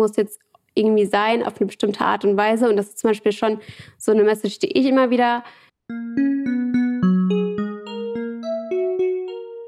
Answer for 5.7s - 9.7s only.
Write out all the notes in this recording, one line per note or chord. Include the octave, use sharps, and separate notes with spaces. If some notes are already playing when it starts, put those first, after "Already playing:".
A#3
C#4
B3
B3
F#3
G#4
G#3
A#4
A#3
E5
F#4
F#4
A#4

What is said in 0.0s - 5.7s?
muss jetzt irgendwie sein auf eine bestimmte Art und Weise. Und das ist zum Beispiel schon so eine Message, die ich immer wieder